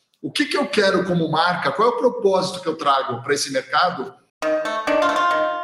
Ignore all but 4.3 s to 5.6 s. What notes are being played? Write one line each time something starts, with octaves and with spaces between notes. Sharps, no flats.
D#3
A3
D#3 D4
F4
A3
F4
D#3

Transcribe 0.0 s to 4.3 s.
O que, que eu quero como marca? Qual é o propósito que eu trago para esse mercado?